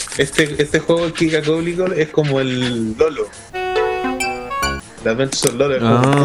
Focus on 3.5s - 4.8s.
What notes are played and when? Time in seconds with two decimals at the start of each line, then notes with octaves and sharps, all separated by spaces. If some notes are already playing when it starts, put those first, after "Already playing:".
3.54 F#4
3.76 A4 B4
4.04 C4
4.20 B2 G5 D7 E7
4.50 C#5
4.62 C#2 F#6 D7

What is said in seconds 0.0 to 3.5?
Este, este juego, el Kika Call, es como el Lolo.